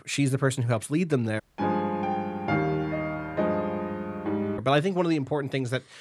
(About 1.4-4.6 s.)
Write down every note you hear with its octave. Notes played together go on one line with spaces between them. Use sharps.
G2 F3 G#3 G#5
G5
D#2 D#3 G3 F5
D#5
G2 F3 G#3 D#5
G#2 G3